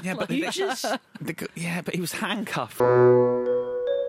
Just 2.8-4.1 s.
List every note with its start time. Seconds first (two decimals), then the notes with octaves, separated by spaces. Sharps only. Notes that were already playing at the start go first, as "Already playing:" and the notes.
Already playing: B2 B4
3.46 B4
3.87 C#5